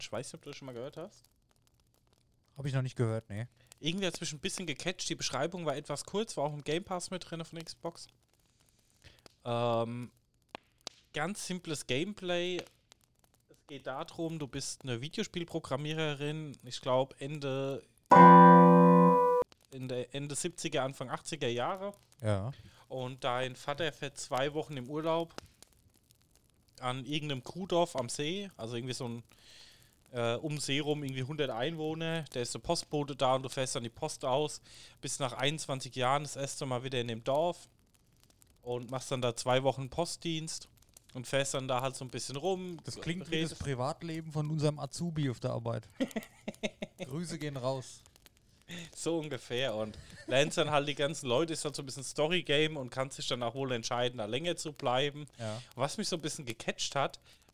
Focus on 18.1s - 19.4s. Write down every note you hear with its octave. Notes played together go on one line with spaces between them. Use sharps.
F3 C4 B4 D5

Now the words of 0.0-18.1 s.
Ich weiß nicht, ob du das schon mal gehört hast. Habe ich noch nicht gehört, nee. Irgendwie hat es mich ein bisschen gecatcht. Die Beschreibung war etwas kurz, war auch im Game Pass mit drin von Xbox. Ähm, ganz simples Gameplay. Es geht darum, du bist eine Videospielprogrammiererin, ich glaube Ende,